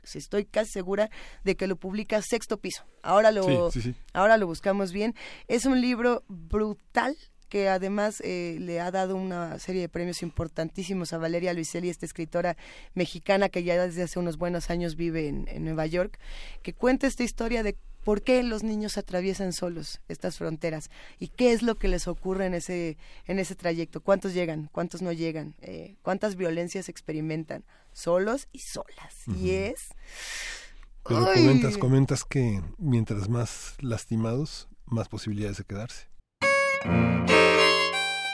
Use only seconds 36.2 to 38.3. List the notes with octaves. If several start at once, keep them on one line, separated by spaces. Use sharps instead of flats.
C#5
F2 A#2
D#4 G4 A4 C5 C#5
C#5 C6
G5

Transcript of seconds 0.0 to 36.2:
Estoy casi segura de que lo publica Sexto Piso. Ahora lo, Ahora lo buscamos bien. Es un libro brutal que además eh, le ha dado una serie de premios importantísimos a Valeria Luiselli, esta escritora mexicana que ya desde hace unos buenos años vive en, en Nueva York, que cuenta esta historia de ¿Por qué los niños atraviesan solos estas fronteras? ¿Y qué es lo que les ocurre en ese, en ese trayecto? ¿Cuántos llegan? ¿Cuántos no llegan? Eh, ¿Cuántas violencias experimentan? Solos y solas. Y es... Pero comentas, comentas que mientras más lastimados, más posibilidades de quedarse.